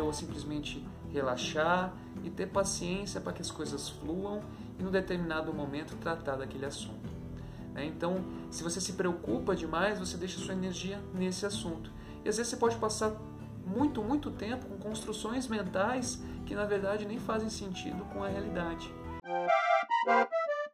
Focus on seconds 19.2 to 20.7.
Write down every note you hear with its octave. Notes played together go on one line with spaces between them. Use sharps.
F3 G5
E5 F5 G5 D6
A#5 B5
A#3 G4 B4 C5 F5
E5
D5